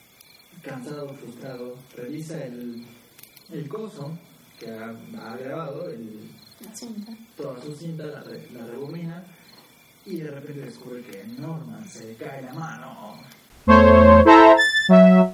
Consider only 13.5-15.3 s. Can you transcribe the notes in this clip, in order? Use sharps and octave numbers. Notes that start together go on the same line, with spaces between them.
E2 A3 C5 C#5
E4 A4 C5 E5 A#5
A6
F#3 E5